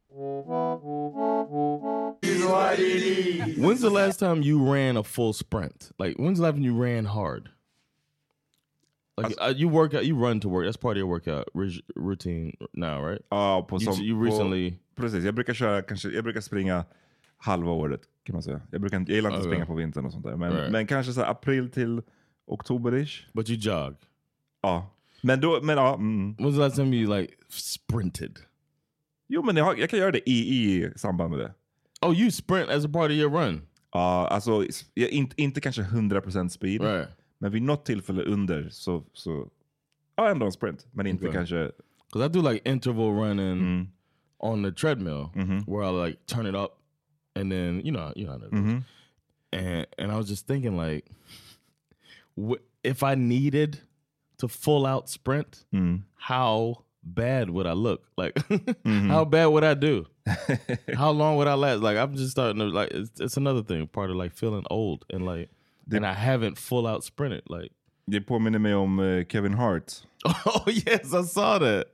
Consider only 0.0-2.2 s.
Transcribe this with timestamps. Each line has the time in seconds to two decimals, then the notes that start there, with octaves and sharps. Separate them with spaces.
0.12 C#3
0.45 E3 B3 E4 B4
0.79 D3
1.13 A3 C#4
1.47 D3
1.81 A3 C#4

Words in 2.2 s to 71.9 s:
is what it is. When's the last time you ran a full sprint? Like, when's the last time you ran hard? Like, uh, you work out, you run to work. That's part of your workout routine now, right? Ja, på You- som, you recently- På, precis, jag brukar köra, kanske, jag brukar springa halva året kan man säga. Jag, brukar, jag gillar inte att Okay. springa på vintern och sånt där. Men, Right. men kanske så april till oktober-ish. But you jog. Ja. Men då, men ja. Mm. When's the last time you like sprinted? Jo, men jag, jag kan göra det i, i samband med det. Oh, you sprint as a part of your run. Ja, alltså jag, inte, inte kanske 100% speed. Right. Men vid något tillfälle under så, så ja, ändå en sprint. Men inte Okay. kanske... Because I do like interval running on the treadmill where I like turn it up and then you know you know how that goes. And and I was just thinking like, if I needed to full out sprint, how bad would I look? Like, how bad would I do? how long would I last? Like, I'm just starting to like. It's, it's another thing, part of like feeling old and like, and I haven't full out sprinted. Like, Det påminner mig om eh, Kevin Hart. oh yes, I saw that.